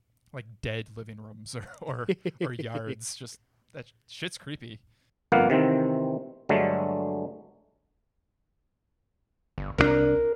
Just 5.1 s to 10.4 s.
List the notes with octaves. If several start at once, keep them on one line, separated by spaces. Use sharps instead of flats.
G1 F2 A#3 B3 F5 F#5
C3 D#3 E3 C4
G2 D3 F#3 G#3 A3
G1
C2 E3 D4 A#4